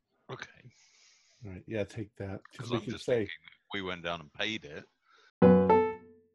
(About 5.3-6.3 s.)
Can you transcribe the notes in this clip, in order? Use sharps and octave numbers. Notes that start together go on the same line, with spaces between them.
F#2 B4
A4